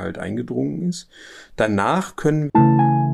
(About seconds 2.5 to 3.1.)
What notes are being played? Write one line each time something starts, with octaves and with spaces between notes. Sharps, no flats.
C#3 E3 A3 E4 A5
G#5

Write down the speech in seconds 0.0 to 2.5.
halt eingedrungen ist. Danach können